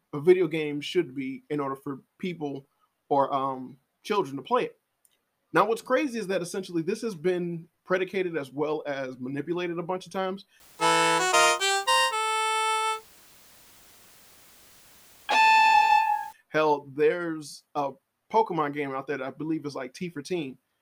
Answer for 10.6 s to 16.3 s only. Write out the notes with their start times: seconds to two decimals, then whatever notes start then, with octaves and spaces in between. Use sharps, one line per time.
10.82 E3 A4 B4
11.19 F#4
11.33 F4 A#4 D#5
11.60 G4 G5
11.88 C5 A#5
12.13 A4
15.30 G#5 A5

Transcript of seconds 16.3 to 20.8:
Hell, there's a Pokemon game out there that I believe is like T for Teen.